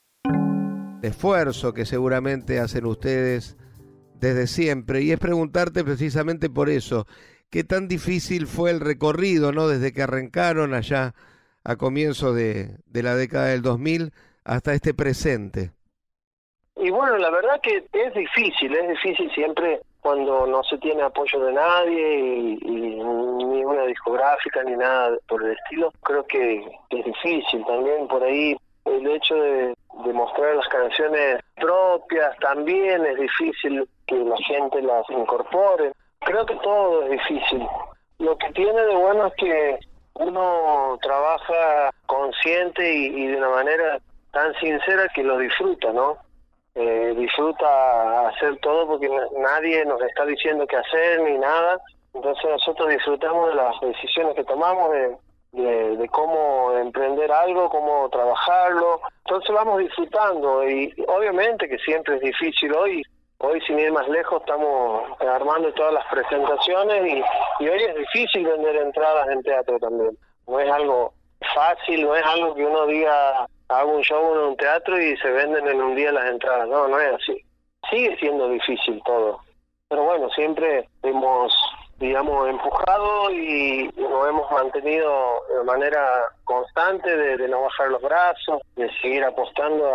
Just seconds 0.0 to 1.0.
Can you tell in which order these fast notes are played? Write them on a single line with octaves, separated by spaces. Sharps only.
C#4 D#3 G3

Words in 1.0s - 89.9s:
esfuerzo que seguramente hacen ustedes desde siempre y es preguntarte precisamente por eso, qué tan difícil fue el recorrido, ¿no? Desde que arrancaron allá a comienzo de, de la década del 2000 hasta este presente. Y bueno, la verdad que es difícil, es difícil siempre cuando no se tiene apoyo de nadie y, ni una discográfica ni nada por el estilo. Creo que es difícil también por ahí el hecho de, de mostrar las canciones propias también es difícil que la gente las incorpore. Creo que todo es difícil. Lo que tiene de bueno es que uno trabaja consciente y, de una manera tan sincera que lo disfruta, ¿no? Eh, disfruta hacer todo porque nadie nos está diciendo qué hacer ni nada. Entonces nosotros disfrutamos de las decisiones que tomamos, de, de, cómo emprender algo, cómo trabajarlo. Entonces vamos disfrutando y obviamente que siempre es difícil hoy Hoy, sin ir más lejos, estamos armando todas las presentaciones y, y hoy es difícil vender entradas en teatro también. No es algo fácil, no es algo que uno diga, hago un show en un teatro y se venden en un día las entradas. No, no es así. Sigue siendo difícil todo. Pero bueno, siempre hemos, digamos, empujado y nos hemos mantenido de manera constante de, de no bajar los brazos, de seguir apostando